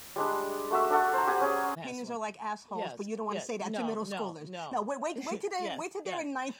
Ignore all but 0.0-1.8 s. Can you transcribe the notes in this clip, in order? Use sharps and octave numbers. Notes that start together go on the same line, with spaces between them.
G3 G#3 D4
A3 F#4 E5
D4 A4 F#5
C5 A#5
G4 F#5 G#5
C#4 G#4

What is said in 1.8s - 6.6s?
has opinions are like assholes, Yes, but you don't want yes. to say that no, to middle no, schoolers. No, wait, wait, wait till they're Yes, wait till they're in ninth